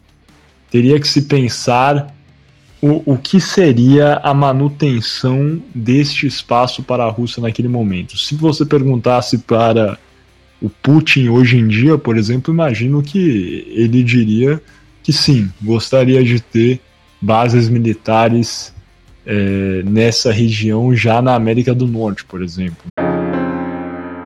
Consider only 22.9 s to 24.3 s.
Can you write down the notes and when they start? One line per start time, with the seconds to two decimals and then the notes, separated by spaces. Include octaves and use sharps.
22.97 F2 C#3 F3 D#4
23.33 C4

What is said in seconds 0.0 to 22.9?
teria que se pensar o, o que seria a manutenção deste espaço para a Rússia naquele momento. Se você perguntasse para o Putin hoje em dia, por exemplo, imagino que ele diria que sim, gostaria de ter bases militares é, nessa região já na América do Norte, por exemplo.